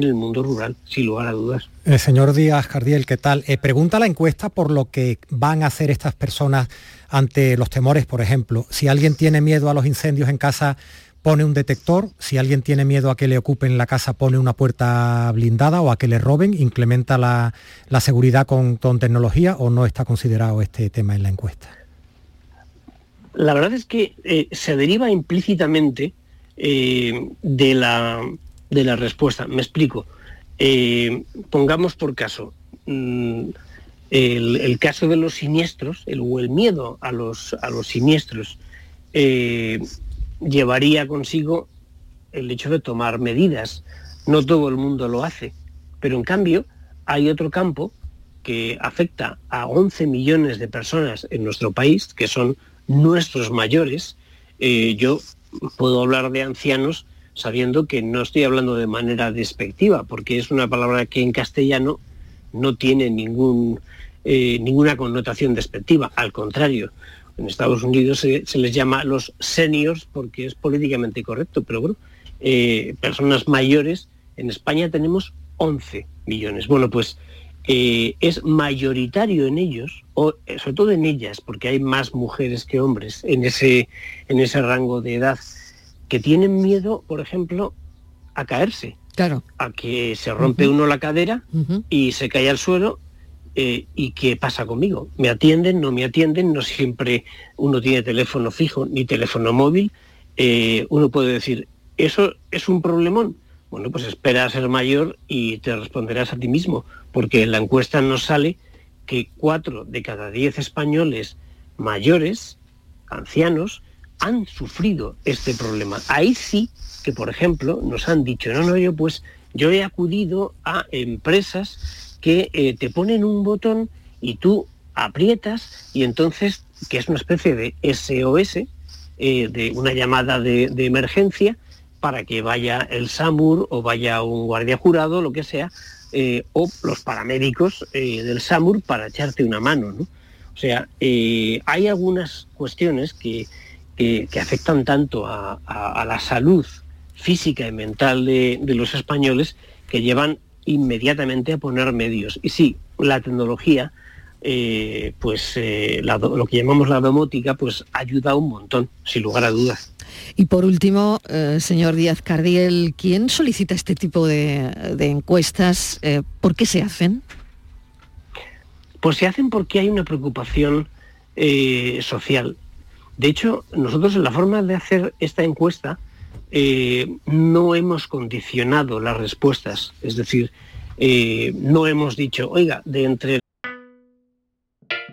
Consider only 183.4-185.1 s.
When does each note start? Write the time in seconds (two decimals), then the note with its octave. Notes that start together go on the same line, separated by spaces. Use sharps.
183.64 B3
184.90 F4 A#4 D5 E5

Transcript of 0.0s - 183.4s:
el mundo rural, sin lugar a dudas. Eh, señor Díaz Cardiel, ¿qué tal? Eh, pregunta la encuesta por lo que van a hacer estas personas ante los temores, por ejemplo. Si alguien tiene miedo a los incendios en casa, pone un detector. Si alguien tiene miedo a que le ocupen la casa, pone una puerta blindada o a que le roben. ¿Incrementa la, la seguridad con, con tecnología o no está considerado este tema en la encuesta? La verdad es que eh, se deriva implícitamente eh, de, la, de la respuesta. Me explico. Eh, pongamos por caso mm, el, el caso de los siniestros, el, o el miedo a los, a los siniestros, llevaría consigo el hecho de tomar medidas. No todo el mundo lo hace, pero en cambio hay otro campo que afecta a 11 millones de personas en nuestro país, que son nuestros mayores. Eh, yo puedo hablar de ancianos sabiendo que no estoy hablando de manera despectiva, porque es una palabra que en castellano no tiene ningún, eh, ninguna connotación despectiva, al contrario. En Estados Unidos se, se les llama los seniors porque es políticamente correcto, pero bueno, eh, personas mayores, en España tenemos 11 millones. Bueno, pues eh, es mayoritario en ellos, o eh, sobre todo en ellas, porque hay más mujeres que hombres en ese, en ese rango de edad, que tienen miedo, por ejemplo, a caerse, Claro. a que se rompe uno la cadera y se cae al suelo. Eh, ¿Y qué pasa conmigo? ¿Me atienden? ¿No me atienden? No siempre uno tiene teléfono fijo ni teléfono móvil. Eh, uno puede decir, ¿eso es un problemón? Bueno, pues espera a ser mayor y te responderás a ti mismo, porque en la encuesta nos sale que cuatro de cada diez españoles mayores, ancianos, han sufrido este problema. Ahí sí que, por ejemplo, nos han dicho, no, no, yo pues yo he acudido a empresas que eh, te ponen un botón y tú aprietas y entonces, que es una especie de SOS, eh, de una llamada de, emergencia, para que vaya el SAMUR o vaya un guardia jurado, lo que sea, eh, o los paramédicos del SAMUR para echarte una mano. ¿no? O sea, hay algunas cuestiones que, que- afectan tanto a, la salud física y mental de los españoles que llevan inmediatamente a poner medios. Y sí, la tecnología, eh, pues eh, la lo que llamamos la domótica, pues ayuda un montón, sin lugar a dudas. Y por último, eh, señor Díaz Cardiel, ¿quién solicita este tipo de, de encuestas? ¿Por qué se hacen? Pues se hacen porque hay una preocupación social. De hecho, nosotros en la forma de hacer esta encuesta eh, no hemos condicionado las respuestas. Es decir, eh, no hemos dicho, oiga, de entre